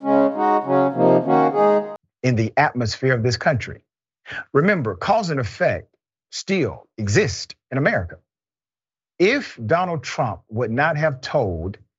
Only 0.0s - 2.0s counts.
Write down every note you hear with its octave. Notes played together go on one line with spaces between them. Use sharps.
C#3 G#3 C#4
G#3 D#4 F#4
C#3 F#3 C#4
C3 F3 A#3 D#4
D#3 A#3 C#4 F#4
G#3 D#4 G#4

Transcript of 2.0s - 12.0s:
in the atmosphere of this country. Remember, cause and effect still exist in America. If Donald Trump would not have told